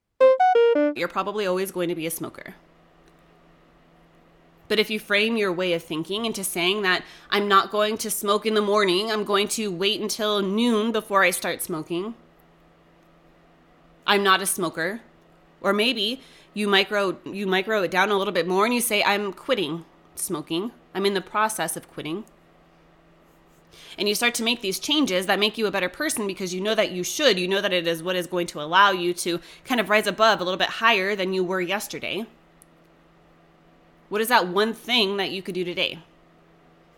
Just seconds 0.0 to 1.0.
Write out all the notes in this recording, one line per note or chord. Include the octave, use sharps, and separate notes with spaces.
C5
F#5
A#4
D4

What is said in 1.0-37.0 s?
You're probably always going to be a smoker. But if you frame your way of thinking into saying that I'm not going to smoke in the morning, I'm going to wait until noon before I start smoking, I'm not a smoker. Or maybe you micro you micro it down a little bit more and you say I'm quitting smoking. I'm in the process of quitting. And you start to make these changes that make you a better person because you know that you should. You know that it is what is going to allow you to kind of rise above a little bit higher than you were yesterday. What is that one thing that you could do today?